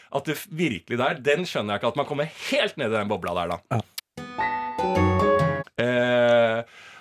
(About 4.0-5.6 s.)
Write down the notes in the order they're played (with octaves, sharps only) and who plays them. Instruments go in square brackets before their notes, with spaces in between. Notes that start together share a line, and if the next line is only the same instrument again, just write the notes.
[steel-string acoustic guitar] B3
[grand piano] A5 A#6 B6
[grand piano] F#3 A5 [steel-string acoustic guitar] B4 G5
[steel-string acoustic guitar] F#2 D#4 C#5
[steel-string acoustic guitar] G#3 [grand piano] C#5 C#6
[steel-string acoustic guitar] C#3 E3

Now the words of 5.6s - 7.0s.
Eh,